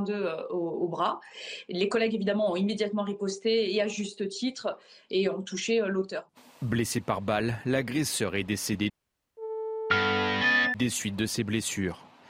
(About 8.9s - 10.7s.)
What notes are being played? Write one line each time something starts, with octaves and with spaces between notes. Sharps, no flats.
A4
G2 B3 F6
C#4 D#5 A6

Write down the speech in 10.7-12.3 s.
des suites de ses blessures.